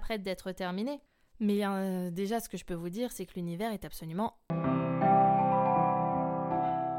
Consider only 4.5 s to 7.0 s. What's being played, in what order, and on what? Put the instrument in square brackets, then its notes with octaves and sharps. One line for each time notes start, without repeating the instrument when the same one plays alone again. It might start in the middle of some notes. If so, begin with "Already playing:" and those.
Already playing: [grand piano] E3 G3 C4
C3
[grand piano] G3 [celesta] E5 G5
[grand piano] C4 [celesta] A5
[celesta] B5
F#5 A5
[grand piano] E3
C3
[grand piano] E4 [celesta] F#5 A5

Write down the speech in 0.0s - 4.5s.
prête d'être terminée. Mais euh, déjà, ce que je peux vous dire, c'est que l'univers est absolument